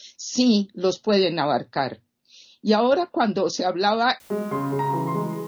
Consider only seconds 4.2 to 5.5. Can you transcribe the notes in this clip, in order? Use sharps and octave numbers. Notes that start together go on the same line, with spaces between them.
G#3
C#3 C6
C#3
A#5
E3
C6
G#3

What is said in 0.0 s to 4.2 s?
sí los pueden abarcar. Y ahora cuando se hablaba